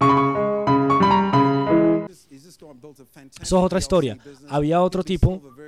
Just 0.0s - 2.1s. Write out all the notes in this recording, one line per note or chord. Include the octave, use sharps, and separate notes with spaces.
C#3 C#6
B5
C#6
G#3
C#3 B5
C#6
G3 B5
A#5
C#3 B5
E3 G#3